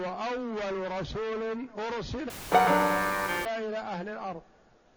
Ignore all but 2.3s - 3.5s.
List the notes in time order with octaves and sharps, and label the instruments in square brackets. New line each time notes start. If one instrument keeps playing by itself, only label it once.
[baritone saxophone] G2 [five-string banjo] F#3 A#4 F#5
[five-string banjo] F#3 D4
[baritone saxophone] F3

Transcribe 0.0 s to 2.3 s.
أول رسول أرسل